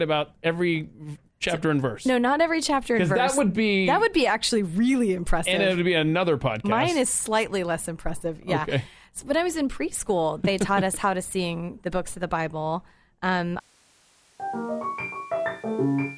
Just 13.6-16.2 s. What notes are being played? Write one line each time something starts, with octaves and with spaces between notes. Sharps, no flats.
G5
A#3
D#5
C#6
D7
C#6
E5
A6
A3
C#3
D7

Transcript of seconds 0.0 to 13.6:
about every chapter and verse? No, not every chapter and verse. that would be- that would be actually really impressive. and it would be another podcast. Mine is slightly less impressive. Yeah. Okay. So when I was in preschool, they taught us how to sing the books of the Bible. Um,